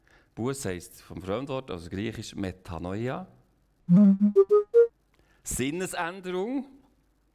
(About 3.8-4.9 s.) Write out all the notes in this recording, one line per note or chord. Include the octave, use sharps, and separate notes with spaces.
F3
G#3
G3
G#3
G4
G#4
A#4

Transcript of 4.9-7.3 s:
Sinnesänderung.